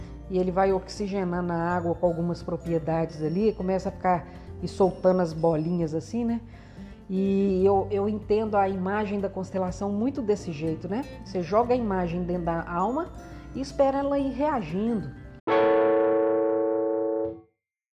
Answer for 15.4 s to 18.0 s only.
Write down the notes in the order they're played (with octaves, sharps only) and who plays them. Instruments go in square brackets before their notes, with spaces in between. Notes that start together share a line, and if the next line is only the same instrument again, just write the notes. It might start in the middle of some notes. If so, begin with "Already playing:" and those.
[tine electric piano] E4 A4 A#4 C#5 F#5 C#6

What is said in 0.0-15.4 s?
e ele vai oxigenando a água com algumas propriedades ali, começa a ficar e soltando as bolinhas assim, né? E eu, eu entendo a imagem da constelação muito desse jeito, né? Você joga a imagem dentro da alma e espera ela ir reagindo,